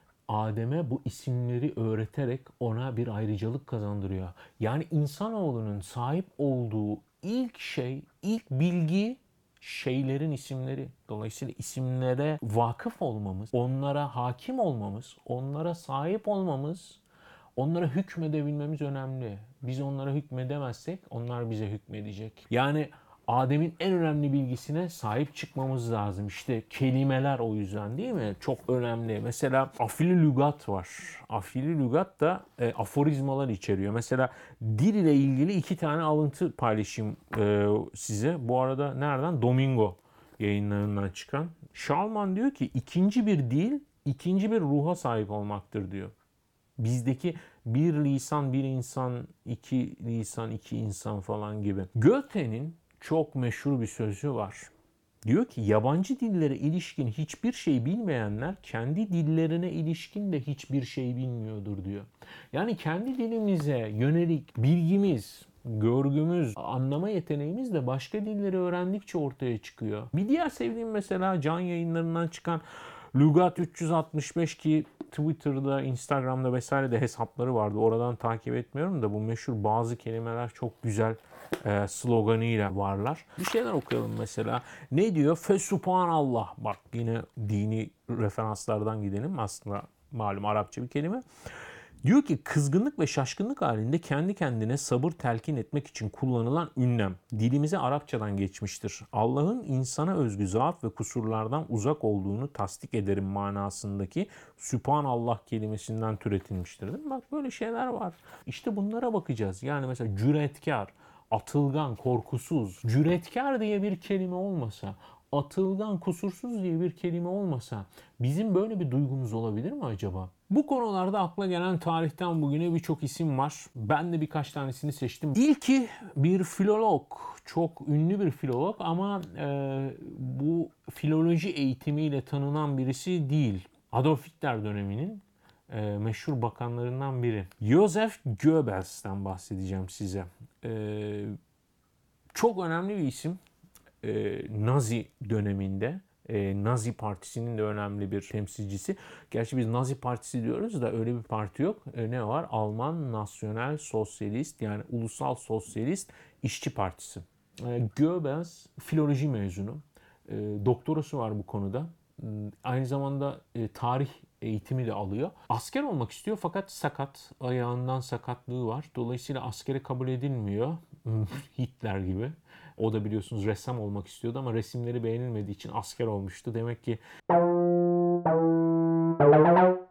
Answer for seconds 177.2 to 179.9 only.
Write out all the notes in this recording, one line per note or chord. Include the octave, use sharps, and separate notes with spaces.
F3
E3
D3
D#3
F3
F#3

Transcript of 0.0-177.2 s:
Adem'e bu isimleri öğreterek ona bir ayrıcalık kazandırıyor. Yani insanoğlunun sahip olduğu ilk şey, ilk bilgi şeylerin isimleri. Dolayısıyla isimlere vakıf olmamız, onlara hakim olmamız, onlara sahip olmamız, onlara hükmedebilmemiz önemli. Biz onlara hükmedemezsek onlar bize hükmedecek. Yani Adem'in en önemli bilgisine sahip çıkmamız lazım. İşte kelimeler o yüzden değil mi? Çok önemli. Mesela afili lügat var. Afili lügat da e, aforizmalar içeriyor. Mesela dil ile ilgili iki tane alıntı paylaşayım e, size. Bu arada nereden? Domingo yayınlarından çıkan. Şalman diyor ki ikinci bir dil ikinci bir ruha sahip olmaktır diyor. Bizdeki bir lisan bir insan, iki lisan iki insan falan gibi. Goethe'nin çok meşhur bir sözü var. Diyor ki yabancı dillere ilişkin hiçbir şey bilmeyenler kendi dillerine ilişkin de hiçbir şey bilmiyordur diyor. Yani kendi dilimize yönelik bilgimiz, görgümüz, anlama yeteneğimiz de başka dilleri öğrendikçe ortaya çıkıyor. Bir diğer sevdiğim mesela can yayınlarından çıkan Lugat 365 ki Twitter'da, Instagram'da vesaire de hesapları vardı. Oradan takip etmiyorum da bu meşhur bazı kelimeler çok güzel e, sloganıyla varlar. Bir şeyler okuyalım mesela. Ne diyor? Fesubhanallah. Bak yine dini referanslardan gidelim. Aslında malum Arapça bir kelime. Diyor ki kızgınlık ve şaşkınlık halinde kendi kendine sabır telkin etmek için kullanılan ünlem dilimize Arapçadan geçmiştir. Allah'ın insana özgü zaaf ve kusurlardan uzak olduğunu tasdik ederim manasındaki Sübhanallah kelimesinden türetilmiştir. Değil mi? Bak böyle şeyler var. İşte bunlara bakacağız. Yani mesela cüretkar, atılgan, korkusuz, cüretkar diye bir kelime olmasa, atılgan, kusursuz diye bir kelime olmasa bizim böyle bir duygumuz olabilir mi acaba? Bu konularda akla gelen tarihten bugüne birçok isim var. Ben de birkaç tanesini seçtim. İlki bir filolog. Çok ünlü bir filolog ama e, bu filoloji eğitimiyle tanınan birisi değil. Adolf Hitler döneminin e, meşhur bakanlarından biri. Joseph Goebbels'ten bahsedeceğim size. E, çok önemli bir isim. E, Nazi döneminde e, Nazi Partisi'nin de önemli bir temsilcisi. Gerçi biz Nazi Partisi diyoruz da öyle bir parti yok. E, ne var? Alman Nasyonel Sosyalist yani Ulusal Sosyalist İşçi Partisi. E, Goebbels filoloji mezunu. E, doktorası var bu konuda. E, aynı zamanda e, tarih eğitimi de alıyor. Asker olmak istiyor fakat sakat. Ayağından sakatlığı var. Dolayısıyla askere kabul edilmiyor. Hitler gibi. O da biliyorsunuz ressam olmak istiyordu ama resimleri beğenilmediği için asker olmuştu. Demek ki